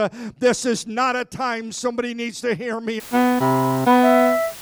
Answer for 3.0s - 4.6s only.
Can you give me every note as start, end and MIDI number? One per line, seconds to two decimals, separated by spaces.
3.13 3.40 59
3.40 3.85 48
3.40 3.71 83
3.87 4.32 59
3.87 3.97 83
4.03 4.46 76